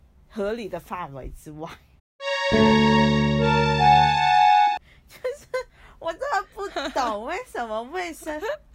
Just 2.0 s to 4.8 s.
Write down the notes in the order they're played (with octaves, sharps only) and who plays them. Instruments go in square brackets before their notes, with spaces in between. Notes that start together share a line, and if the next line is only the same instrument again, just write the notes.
[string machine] C#5 A#5
[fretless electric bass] D2 A3
[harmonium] A#4 [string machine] A5
[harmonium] F#5 G#5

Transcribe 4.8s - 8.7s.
就是我真的不懂 为什么卫生